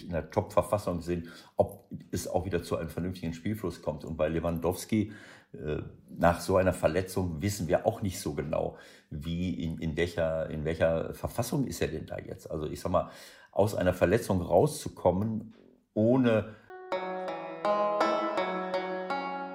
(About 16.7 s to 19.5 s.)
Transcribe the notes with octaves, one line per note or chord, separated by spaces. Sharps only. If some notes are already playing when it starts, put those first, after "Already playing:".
Already playing: F#4
F#3
E3
G#3
A3 E4
F#3
F#3
C#4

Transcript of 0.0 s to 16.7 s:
in der Top-Verfassung sind, ob es auch wieder zu einem vernünftigen Spielfluss kommt. Und bei Lewandowski äh, nach so einer Verletzung wissen wir auch nicht so genau, wie in, in welcher in welcher Verfassung ist er denn da jetzt. Also ich sag mal, aus einer Verletzung rauszukommen ohne